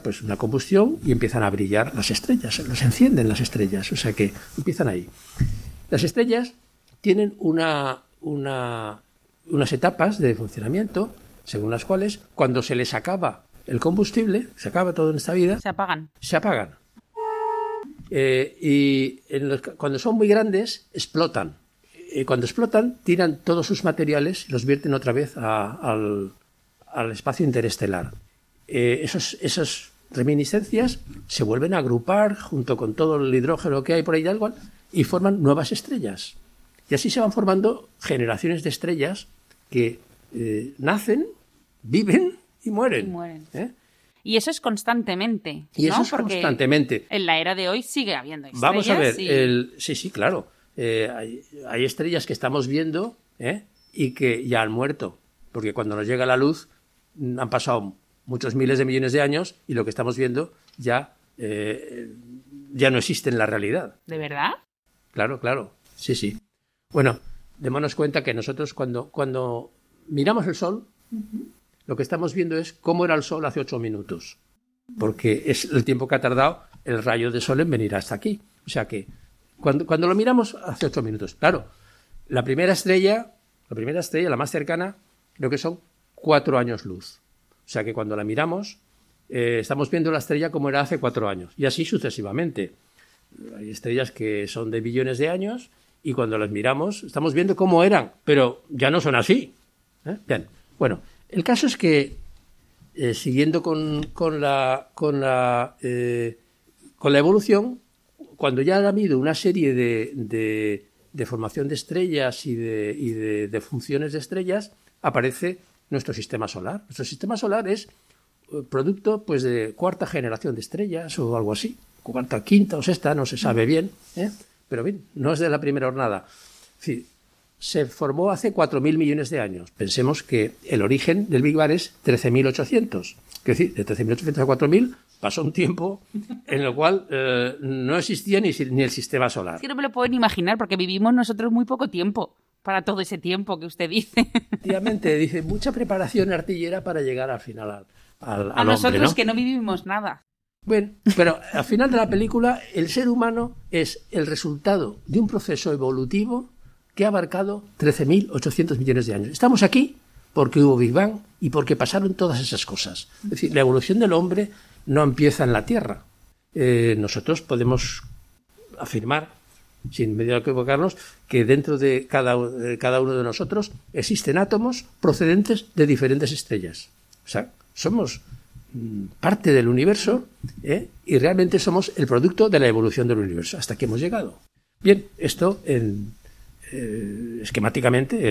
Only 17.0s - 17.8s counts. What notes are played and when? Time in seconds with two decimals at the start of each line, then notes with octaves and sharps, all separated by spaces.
17.16 G#4 A4 A5 A#5